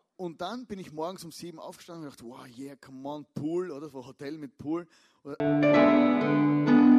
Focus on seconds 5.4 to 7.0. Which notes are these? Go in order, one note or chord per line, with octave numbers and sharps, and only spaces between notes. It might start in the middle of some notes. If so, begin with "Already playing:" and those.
Already playing: D3 E5
D5
G#3 B3 D4 E5
D3
G#3 B3 D4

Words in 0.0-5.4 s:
und dann bin ich morgens um sieben aufgestanden und dachte, wow, yeah, come on, Pool, oder? So Hotel mit Pool. Oder